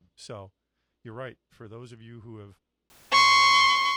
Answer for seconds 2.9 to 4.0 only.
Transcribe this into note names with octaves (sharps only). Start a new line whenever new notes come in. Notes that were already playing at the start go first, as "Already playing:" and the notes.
C6 C#6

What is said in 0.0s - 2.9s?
So you're right. For those of you who have